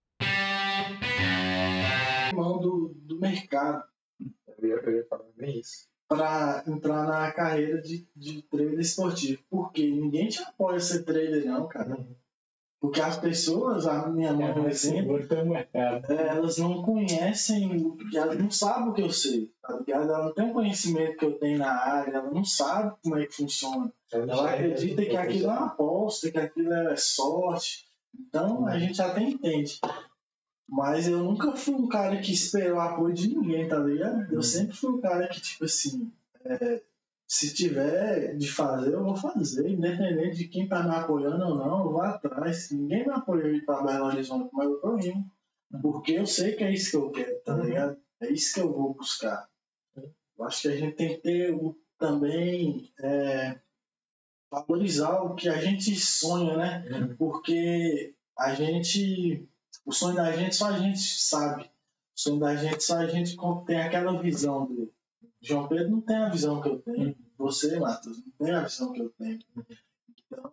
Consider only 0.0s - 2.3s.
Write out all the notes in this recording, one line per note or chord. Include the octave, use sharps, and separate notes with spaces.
G3
B3
F#2
G4 E5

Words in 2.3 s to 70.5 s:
mão do, do mercado Eu ia, eu ia falar bem isso. para entrar na carreira de, de trader esportivo. Porque ninguém te apoia a ser trader, não, cara. Porque as pessoas, a minha mãe, por exemplo, é, elas não conhecem, elas não sabem o que eu sei, tá ligado? Ela não tem o conhecimento que eu tenho na área, ela não sabe como é que funciona. Ela acredita que aquilo é uma aposta, que aquilo é sorte. Então a gente até entende. Mas eu nunca fui um cara que esperou apoio de ninguém, tá ligado? Eu sempre fui um cara que, tipo assim, é, se tiver de fazer, eu vou fazer. Independente de quem tá me apoiando ou não, eu vou atrás. Ninguém me apoiou ir pra Belo Horizonte, mas eu tô indo. Porque eu sei que é isso que eu quero, tá Uhum. ligado? É isso que eu vou buscar. Eu acho que a gente tem que ter o- também é, valorizar o que a gente sonha, né? Porque a gente, o sonho da gente só a gente sabe. O sonho da gente só a gente tem aquela visão dele. João Pedro não tem a visão que eu tenho. Você, Matheus, não tem a visão que eu tenho. Então,